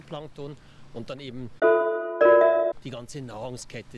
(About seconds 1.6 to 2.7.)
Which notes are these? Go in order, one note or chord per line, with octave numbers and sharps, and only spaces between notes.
F4 A4 C5 E5
F4 A#4 D5
E5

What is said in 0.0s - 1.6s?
Plankton und dann eben